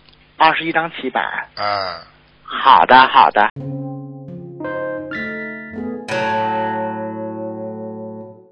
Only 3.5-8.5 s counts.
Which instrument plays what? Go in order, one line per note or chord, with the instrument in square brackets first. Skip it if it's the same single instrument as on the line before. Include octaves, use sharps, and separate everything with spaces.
[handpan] C#3 C4
F3
[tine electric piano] D#4 C5
[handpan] A3 D#4 [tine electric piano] F6 A6 B6
[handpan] A3 B3 G#4
[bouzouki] A2 F#3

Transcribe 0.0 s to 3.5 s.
二十一张起板。嗯，好的，好的。